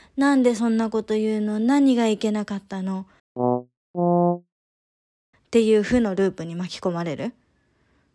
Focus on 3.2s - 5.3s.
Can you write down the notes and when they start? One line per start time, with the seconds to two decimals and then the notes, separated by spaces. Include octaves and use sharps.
3.37 B2
3.96 F3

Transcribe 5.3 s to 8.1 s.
っていう負のループに巻き込まれる。